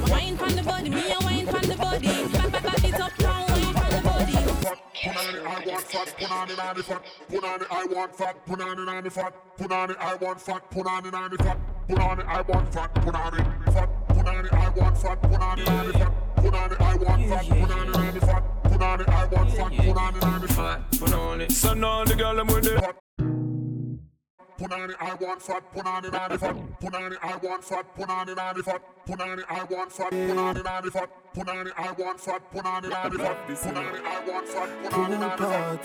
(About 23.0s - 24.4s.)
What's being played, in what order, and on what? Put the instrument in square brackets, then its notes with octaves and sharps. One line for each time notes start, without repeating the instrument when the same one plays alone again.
[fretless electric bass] D2 B2 D#3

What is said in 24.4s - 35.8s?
Punani, I want fat, punani, nani fat. Punani, I want fat, punani, nani fat. Punani, I want fat, punani, nani fat. Punani, I want fat, punani, nani fat. Punani, I want fat, punani, nani fat.